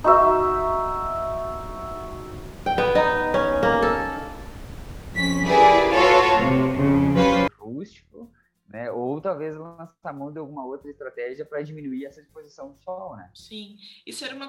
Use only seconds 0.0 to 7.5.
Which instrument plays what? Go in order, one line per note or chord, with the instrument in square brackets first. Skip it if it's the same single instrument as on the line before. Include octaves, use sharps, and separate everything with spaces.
[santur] D#4 F#4 E5
[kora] G5
B3
D#4
C#4
A#3
A4
[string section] F2 C#4 B6
E4 G4 G#4 A#4 B4 D5
F4 F#4 A4 B4 C#5 F5
C3
F2 C#3
F#3 C#4 F4 G4 B4 C5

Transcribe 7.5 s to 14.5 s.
rústico, né? Ou talvez lançar mão de alguma outra estratégia para diminuir essa exposição do sol, né? Sim, isso era uma